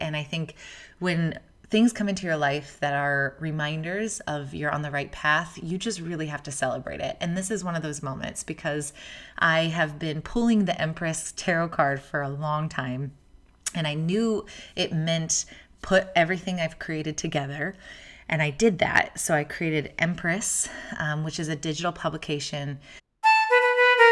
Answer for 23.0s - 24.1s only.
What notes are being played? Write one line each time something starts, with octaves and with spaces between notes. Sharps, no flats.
A5
B4
B4
B4
A#4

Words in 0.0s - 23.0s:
And I think when things come into your life that are reminders of you're on the right path, you just really have to celebrate it. And this is one of those moments because I have been pulling the Empress tarot card for a long time. And I knew it meant put everything I've created together. And I did that. So I created Empress, um, which is a digital publication